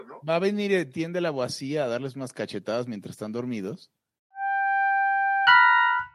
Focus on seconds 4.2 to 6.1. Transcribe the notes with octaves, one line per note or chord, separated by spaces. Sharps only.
G5
A#5 B5 F6 F#6